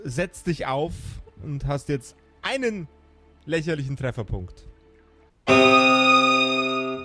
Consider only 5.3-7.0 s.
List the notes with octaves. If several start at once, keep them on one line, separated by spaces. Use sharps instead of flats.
C3 D#6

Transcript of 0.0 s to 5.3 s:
setzt dich auf und hast jetzt einen lächerlichen Trefferpunkt.